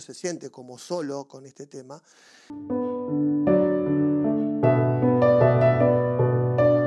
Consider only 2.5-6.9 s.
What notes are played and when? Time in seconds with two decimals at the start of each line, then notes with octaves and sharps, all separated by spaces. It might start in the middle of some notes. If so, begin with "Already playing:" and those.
Already playing: D4
2.70 B3
3.08 D3
3.47 F#3 D5
3.86 D3
4.24 A3
4.63 B2 E5
5.02 B3
5.22 D5
5.41 B2 E5
5.61 E5
5.80 B3 D5
6.19 B2
6.58 D4 D5